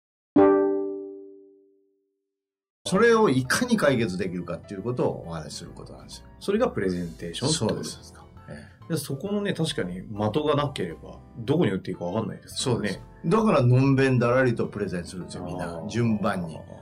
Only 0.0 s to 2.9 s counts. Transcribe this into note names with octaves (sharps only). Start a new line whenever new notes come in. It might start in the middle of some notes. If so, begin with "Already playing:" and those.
D4 G4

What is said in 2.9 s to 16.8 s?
それをいかに解決できるかっていうことをお話しすることなんですよ。それがプレゼンテーションってことですか。ええ、でそこのね、確かに的がなければ、どこに打っていいかわかんないですね。そうです。だから、のんべんだらりとプレゼンするんですよ、みんな。順番に。